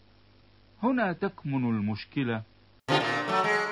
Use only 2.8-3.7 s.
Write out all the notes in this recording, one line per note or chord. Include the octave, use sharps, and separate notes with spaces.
B2 D3 F4
A#2
F#3 A3
G#3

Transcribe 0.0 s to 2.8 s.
هنا تكمن المشكلة